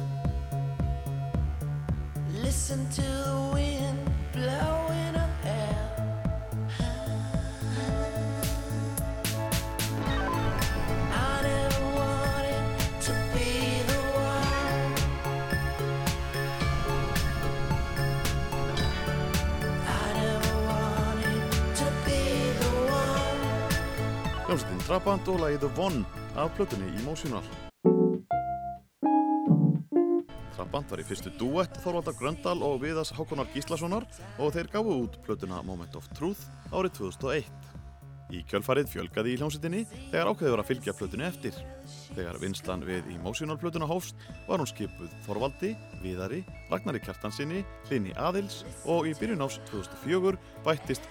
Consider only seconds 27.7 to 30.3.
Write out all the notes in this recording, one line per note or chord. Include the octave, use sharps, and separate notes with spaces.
F3 G3 B3 C#4 F#4 A4
C2 F5
C#4 D#4 G#5
D3 E3 F#3 A3 C#4
D4 F4